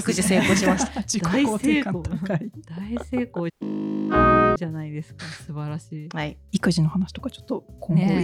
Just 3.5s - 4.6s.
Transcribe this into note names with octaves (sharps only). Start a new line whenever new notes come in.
G#1
B1 G#3 D#4 F#4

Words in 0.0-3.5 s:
育児成功しました。自己肯定感高い。大成功。